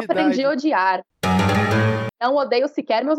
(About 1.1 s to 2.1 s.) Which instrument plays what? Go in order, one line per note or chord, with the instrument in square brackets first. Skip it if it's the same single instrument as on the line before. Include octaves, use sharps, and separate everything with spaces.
[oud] F#2
G2
G2
G#2
A2